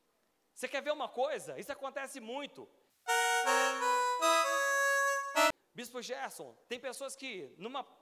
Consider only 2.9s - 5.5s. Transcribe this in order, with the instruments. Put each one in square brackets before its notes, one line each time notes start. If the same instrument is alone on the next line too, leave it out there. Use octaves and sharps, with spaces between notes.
[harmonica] A#4 F#5
C4 A#4 C#5
B4
E4 D#6
C#5
D4 D#4 E5